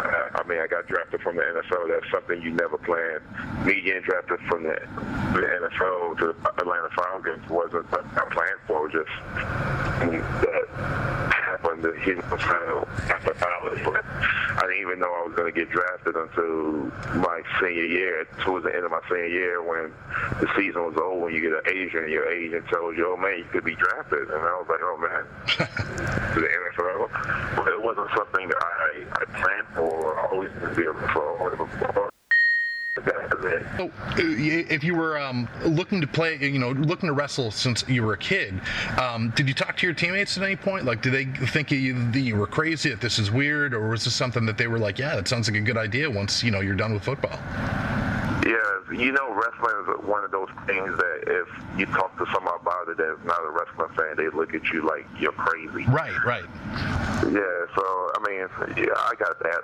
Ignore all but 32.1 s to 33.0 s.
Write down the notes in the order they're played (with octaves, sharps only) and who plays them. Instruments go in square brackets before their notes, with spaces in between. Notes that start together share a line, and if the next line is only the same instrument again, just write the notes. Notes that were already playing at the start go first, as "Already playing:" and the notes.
[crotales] A#6